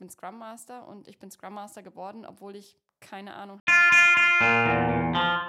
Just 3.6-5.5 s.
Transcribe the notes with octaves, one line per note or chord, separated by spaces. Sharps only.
F4
F4
F4
A#2
E2
E2
F3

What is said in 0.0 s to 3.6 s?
bin Scrum Master und ich bin Scrum Master geworden, obwohl ich keine Ahnung